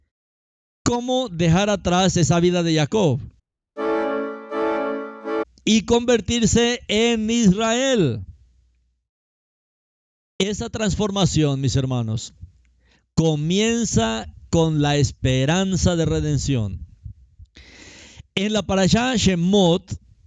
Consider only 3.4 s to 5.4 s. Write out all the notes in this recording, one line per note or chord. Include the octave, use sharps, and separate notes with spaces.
A3 C#4 E4 A4 D5
A3 C#4 E4 A4 D5
A3 C#4 E4 A4 D5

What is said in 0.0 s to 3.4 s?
¿Cómo dejar atrás esa vida de Jacob